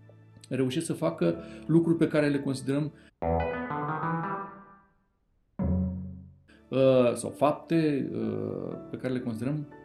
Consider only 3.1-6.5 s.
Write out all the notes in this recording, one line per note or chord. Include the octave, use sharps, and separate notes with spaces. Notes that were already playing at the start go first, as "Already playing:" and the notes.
E2
B4
B3
D3
D#3
E3
G3
F2 C#3 F#3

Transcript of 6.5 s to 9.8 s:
uh, sau fapte uh, pe care le considerăm